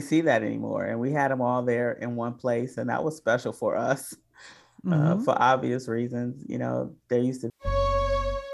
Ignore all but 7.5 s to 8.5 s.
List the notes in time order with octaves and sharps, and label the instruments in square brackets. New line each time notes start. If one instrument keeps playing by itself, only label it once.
[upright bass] F#1 B3 [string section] C#5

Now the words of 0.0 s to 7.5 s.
see that anymore. And we had them all there in one place, and that was special for us uh, mm-hmm. uh, for obvious reasons. You know, there used to